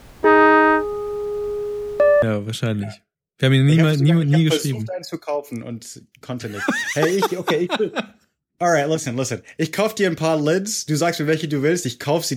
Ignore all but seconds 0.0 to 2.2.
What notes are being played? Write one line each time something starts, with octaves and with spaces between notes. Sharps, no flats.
D#4 G#4
D5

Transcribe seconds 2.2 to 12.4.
Ja, wahrscheinlich. Wir haben ihn Ich nie, mal, nie, ich nie hab geschrieben. versucht, einen zu kaufen und konnte nicht. Hey, ich, okay, ich will. Alright, listen, listen. Ich kauf dir ein paar Lids, du sagst mir, welche du willst, ich kauf sie